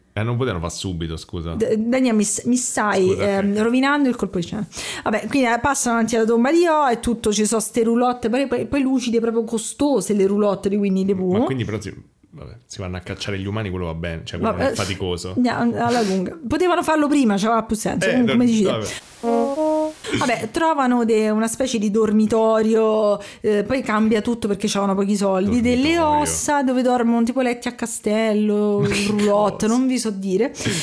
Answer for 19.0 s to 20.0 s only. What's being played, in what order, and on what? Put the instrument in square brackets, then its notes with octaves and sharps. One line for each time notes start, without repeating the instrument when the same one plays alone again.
[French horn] A#3 [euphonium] C#4
[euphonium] D#4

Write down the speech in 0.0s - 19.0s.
Eh, non potevano fare subito, scusa. D- Daniel, mi, mi stai ehm, rovinando il colpo di scena. Vabbè, quindi eh, passano davanti alla tomba di Io e tutto, ci sono ste roulotte, poi, poi, poi lucide, proprio costose le roulotte di Winnie the Pooh. Ma quindi però si, vabbè, si vanno a cacciare gli umani, quello va bene. Cioè, quello Vabbè, è faticoso. alla lunga. Potevano farlo prima, c'aveva più senso. Eh, Comunque, come dici vabbè.